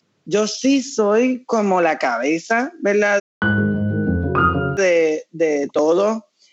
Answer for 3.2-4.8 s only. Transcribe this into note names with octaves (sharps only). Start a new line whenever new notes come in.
G#2 F#6
D#3 G#3
G#2
D#3 G#3
F2
C#3 F#3
D#6
F2 F6
C#3 F#3